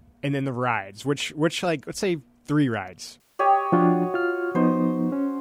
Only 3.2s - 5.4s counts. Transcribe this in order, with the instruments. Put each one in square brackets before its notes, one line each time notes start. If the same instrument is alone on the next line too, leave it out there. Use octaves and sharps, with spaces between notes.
[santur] G4 C#5 D#5
[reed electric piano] F3 D4 F4 [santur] F#4
[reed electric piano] F4 F6
[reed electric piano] F3 B3 D#4 [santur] C5
[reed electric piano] C#4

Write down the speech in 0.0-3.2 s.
And then the rides. Which which like let's say three rides.